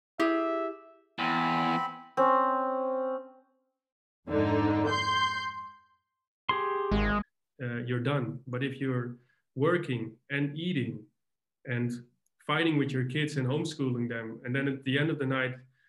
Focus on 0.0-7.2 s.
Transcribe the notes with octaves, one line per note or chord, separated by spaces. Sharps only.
E4 G4 G#4 E5
E2 C4 B5
C4 C#4
F2 G#2 D3 D#4
C6 G6
G4 G#4 C6
G#1 G#3